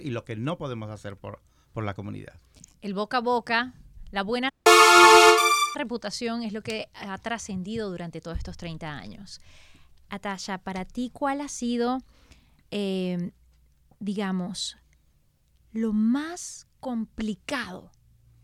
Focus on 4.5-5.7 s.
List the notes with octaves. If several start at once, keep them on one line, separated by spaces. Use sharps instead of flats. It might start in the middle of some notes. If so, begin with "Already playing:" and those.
F4 A4 C#6 D#6 F6
D6